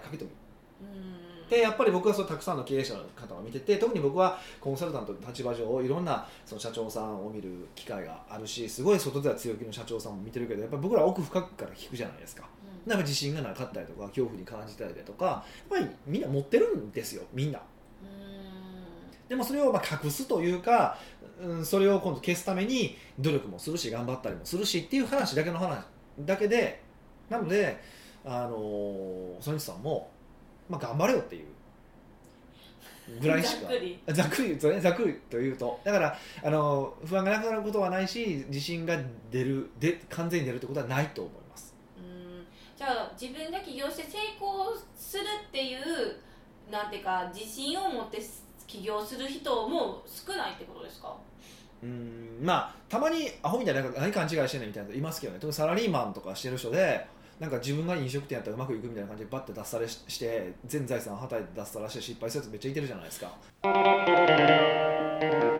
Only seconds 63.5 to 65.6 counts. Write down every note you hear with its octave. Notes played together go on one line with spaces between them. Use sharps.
G3 F5
G3
G3
F5
F3
F3
D#3
D3
D#3
D5
D#3 A#4
D3
A#2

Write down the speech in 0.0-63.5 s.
書き留めうん。でやっぱり僕はそうたくさんの経営者の方を見てて特に僕はコンサルタントの立場上いろんなその社長さんを見る機会があるしすごい外では強気の社長さんも見てるけどやっぱり僕らは奥深くから聞くじゃないですか。うん。なんか自信がなかったりとか恐怖に感じたりだとかやっぱりみんな持ってるんですよみんな。うん。でもそれをまあ隠すというか、うん、それを今度消すために努力もするし頑張ったりもするしっていう話だけの話だけでなのであのー、ソニチさんも、まあ、頑張れよっていう。ぐらいしか。ざっくり。ざっくり言うとねざっくりと言うと。だからあの不安がなくなることはないし自信が出るで完全に出るってことはないと思います。うん。じゃあ自分が起業して成功するっていうなんていうか自信を持って起業する人も少ないってことですか？うん。まあたまにアホみたいな何勘違いしてんねんみたいな人いますけどね。特にサラリーマンとかしてる人でなんか自分が飲食店やったらうまくいくみたいな感じでバッて脱サラしして全財産はたいて脱サラして失敗するやつめっちゃいてるじゃないですか、